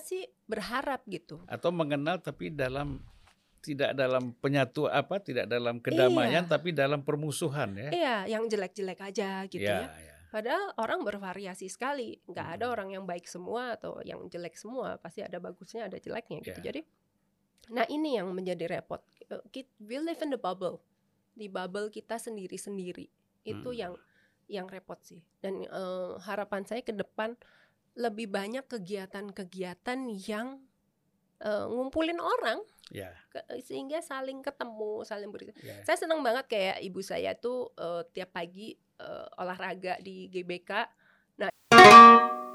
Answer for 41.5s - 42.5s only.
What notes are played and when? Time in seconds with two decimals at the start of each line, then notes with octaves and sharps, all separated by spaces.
41.72 A#3
41.78 F#4
41.84 G#3
41.91 A#3